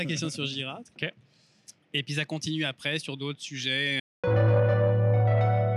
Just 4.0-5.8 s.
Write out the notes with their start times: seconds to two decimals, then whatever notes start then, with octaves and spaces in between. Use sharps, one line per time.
4.24 A2 F#3 B4
4.36 D5
4.48 B4
4.69 D5
5.14 F#5
5.27 E5
5.41 F#5